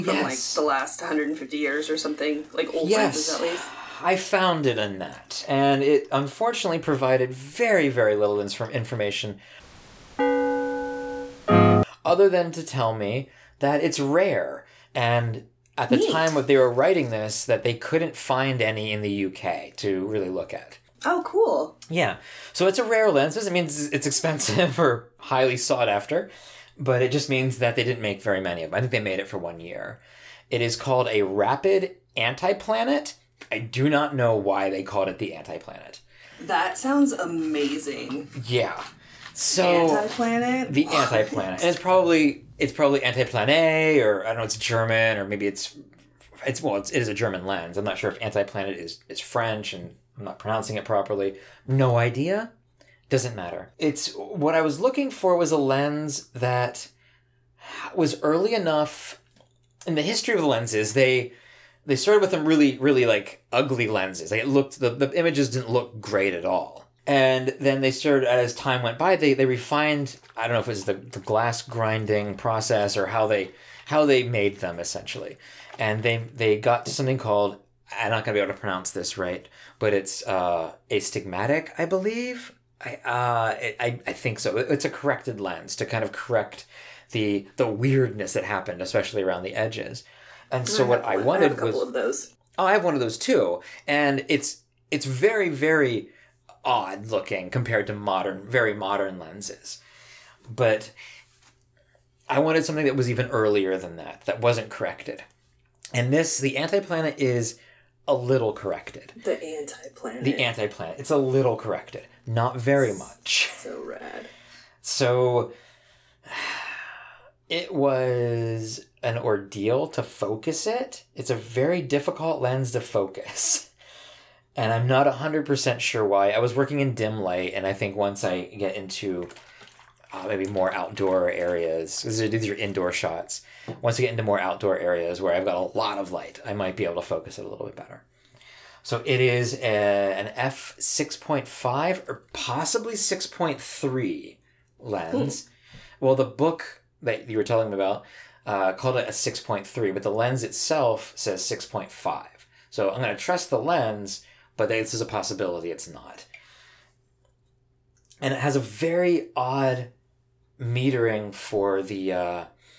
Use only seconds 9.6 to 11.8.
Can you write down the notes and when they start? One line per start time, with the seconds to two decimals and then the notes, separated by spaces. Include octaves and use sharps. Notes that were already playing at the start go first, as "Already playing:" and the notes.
10.19 C#4 B4
11.48 G#2 F3 B3 G#4 D#5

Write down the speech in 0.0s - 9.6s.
from like the last 150 years or something, like old Yes. lenses at least. I found it in that, and it unfortunately provided very, very little information